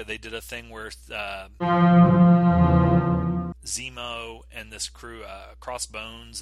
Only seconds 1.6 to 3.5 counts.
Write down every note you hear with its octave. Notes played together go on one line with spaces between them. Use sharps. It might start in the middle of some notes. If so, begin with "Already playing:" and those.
Already playing: F3
F3
E2 C#3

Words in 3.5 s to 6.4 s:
Zemo and this crew, uh, Crossbones,